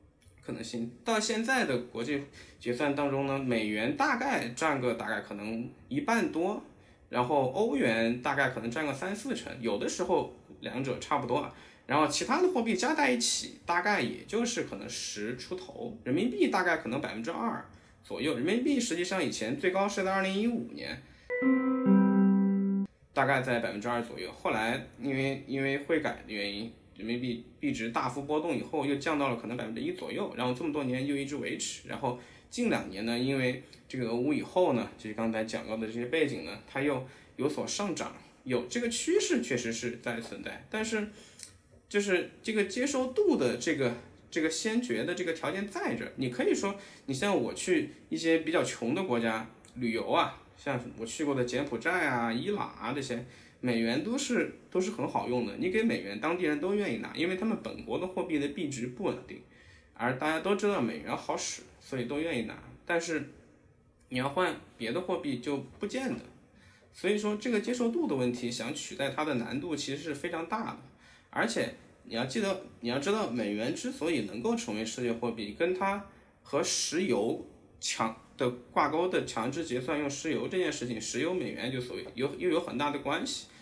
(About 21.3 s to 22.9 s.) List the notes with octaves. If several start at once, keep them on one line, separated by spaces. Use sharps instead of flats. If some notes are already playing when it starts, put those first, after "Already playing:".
Already playing: B4
C4
G3